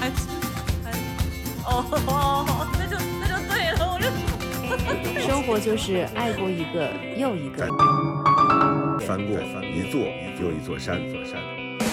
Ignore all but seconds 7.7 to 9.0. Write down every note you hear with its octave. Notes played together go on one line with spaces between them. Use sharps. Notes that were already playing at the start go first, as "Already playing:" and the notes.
Already playing: C#6
D6
C#6
D6
E6
E6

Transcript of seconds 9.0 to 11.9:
再翻过一座又一座山，座山。